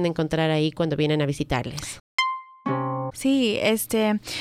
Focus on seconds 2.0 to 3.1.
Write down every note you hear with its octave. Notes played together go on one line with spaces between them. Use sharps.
C6
C3 C#4